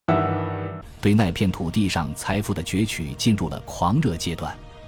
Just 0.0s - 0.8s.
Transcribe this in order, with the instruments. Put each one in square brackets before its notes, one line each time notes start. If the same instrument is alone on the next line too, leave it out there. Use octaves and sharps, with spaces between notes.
[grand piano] G2 D#3 E3 E5 F#5 E6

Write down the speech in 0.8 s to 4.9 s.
对那片土地上财富的攫取进入了狂热阶段。